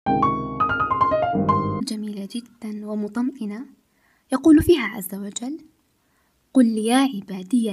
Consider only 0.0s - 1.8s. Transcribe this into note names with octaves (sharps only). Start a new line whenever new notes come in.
C#2 C3 D#3 G5
C#6
D#6
F6
D#6
C6
C6
D#5
F5
G#1 G2 D#3
C6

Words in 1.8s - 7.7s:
جميلة جدا ومطمئنة يقول فيها عز وجل قل يا عبادي